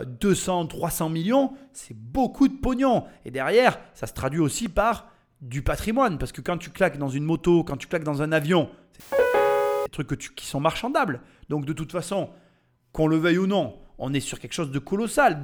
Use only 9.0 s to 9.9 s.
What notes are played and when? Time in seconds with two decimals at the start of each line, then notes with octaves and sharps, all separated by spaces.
9.12 C#5
9.19 B4
9.34 G#4 C#5